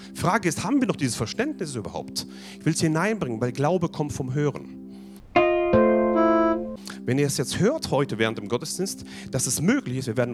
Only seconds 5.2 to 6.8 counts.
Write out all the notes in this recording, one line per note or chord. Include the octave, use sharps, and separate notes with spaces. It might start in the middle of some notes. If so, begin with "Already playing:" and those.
F4 D#5
A3 C5
E4